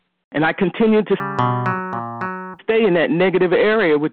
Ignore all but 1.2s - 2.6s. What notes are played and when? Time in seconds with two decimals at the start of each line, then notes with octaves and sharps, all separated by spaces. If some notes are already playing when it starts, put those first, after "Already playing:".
Already playing: C#3 G3
1.39 B2
1.66 F#3
1.93 A#2
2.21 F#3